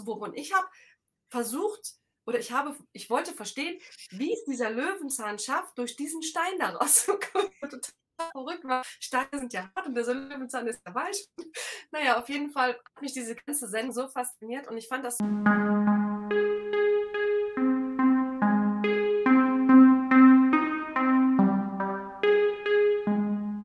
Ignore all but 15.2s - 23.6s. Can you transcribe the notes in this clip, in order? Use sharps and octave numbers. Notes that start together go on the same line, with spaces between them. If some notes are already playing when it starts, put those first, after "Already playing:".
Already playing: G#3
G#3
G#3
G#4
G#4
G#4
C4
C4
G#3
G#4
C4
C4
C4
D#4
C4
G3
G3
G#4
G#4
G#3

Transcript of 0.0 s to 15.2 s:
Und ich habe versucht, oder ich habe, ich wollte verstehen, wie es dieser Löwenzahn schafft, durch diesen Stein da rauszukommen. verrückt, weil Steine sind ja hart und der Löwenzahn ist ja weich. naja, auf jeden Fall hat mich diese ganze Sendung so fasziniert und ich fand das